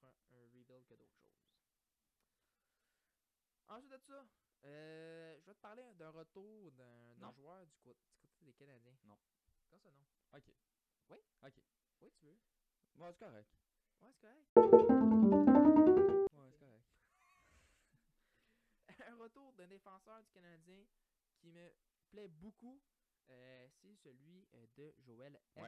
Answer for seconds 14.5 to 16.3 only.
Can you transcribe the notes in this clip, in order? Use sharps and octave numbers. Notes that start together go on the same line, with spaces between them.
A4
G4
A4
A#4
C4
A3
A3
G3
D4
C4
D4
D#4
D#4
F#4
G4
G4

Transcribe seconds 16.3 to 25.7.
Ouais, c'est correct. un retour d'un défenseur du Canadien qui me plaît beaucoup, euh, c'est celui euh, de Joel Ouais.